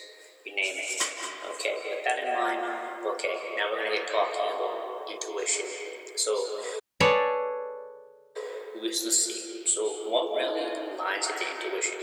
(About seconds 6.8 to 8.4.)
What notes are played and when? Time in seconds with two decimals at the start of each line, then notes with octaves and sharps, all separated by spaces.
7.00 G#4 A4 B4 C#5 D5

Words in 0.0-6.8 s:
you name it. Okay, with that in mind, okay, now we're gonna get talking about intuition. So